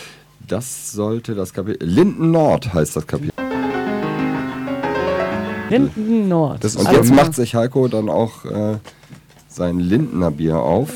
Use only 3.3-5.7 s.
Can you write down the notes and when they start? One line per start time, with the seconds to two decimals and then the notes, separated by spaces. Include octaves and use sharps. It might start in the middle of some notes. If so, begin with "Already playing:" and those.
3.38 C4 C5
3.51 A4
3.55 C3
3.63 G#4
3.70 C4 F#4
3.86 G#3
4.02 D#3
4.19 C4
4.34 C3
4.51 C3
4.67 C#4
4.83 E2 G#4
4.95 C5
4.99 F#3
5.07 C#5
5.16 F#3 E5
5.32 G#2
5.47 A3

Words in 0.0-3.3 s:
Das sollte das Kapitel. Linden Nord heißt das Kapitel.